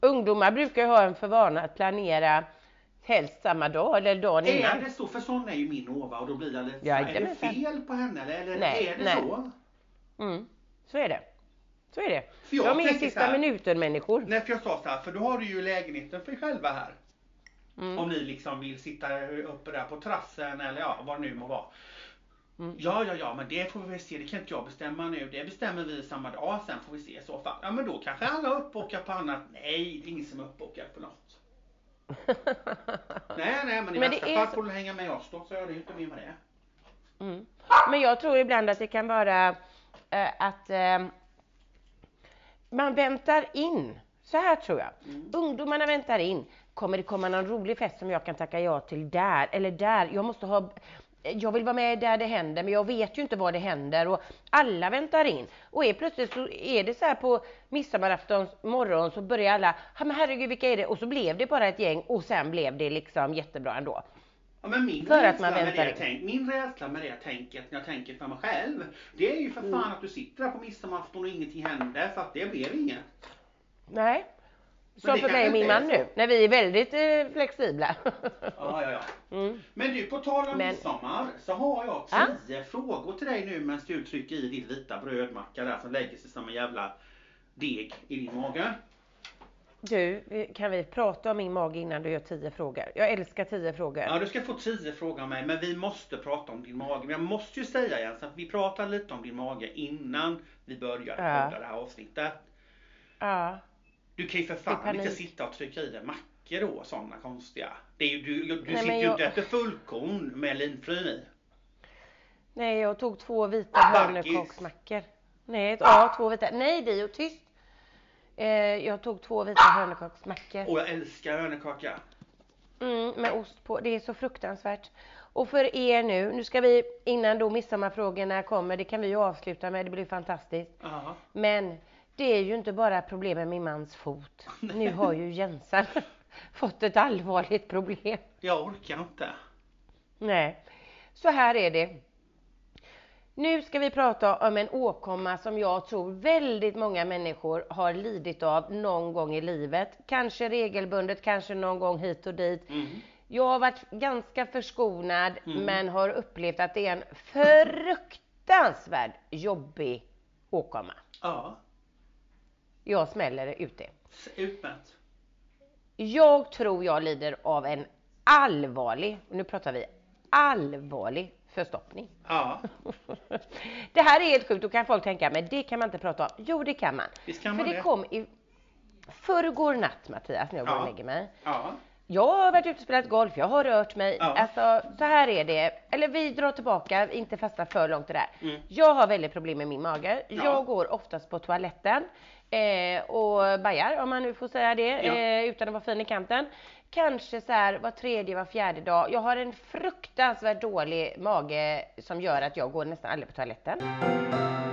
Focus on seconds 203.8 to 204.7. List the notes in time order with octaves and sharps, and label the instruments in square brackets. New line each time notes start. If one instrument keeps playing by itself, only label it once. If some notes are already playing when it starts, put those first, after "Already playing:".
Already playing: [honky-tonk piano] C3 G5
F3 B3 F5
C3 E5